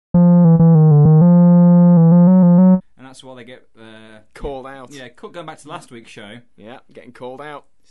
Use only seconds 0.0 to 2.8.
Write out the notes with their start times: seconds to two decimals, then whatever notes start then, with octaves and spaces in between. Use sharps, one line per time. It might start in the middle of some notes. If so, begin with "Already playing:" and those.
0.14 F3
0.45 E3
0.59 E3
0.75 D#3
0.91 D3
1.05 D#3
1.21 F3
1.97 E3
2.12 F3
2.27 F#3
2.43 F3
2.58 F#3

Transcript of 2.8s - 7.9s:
and that's why they get. Uh, called out. yeah, going back to last week's show, yeah, getting called out.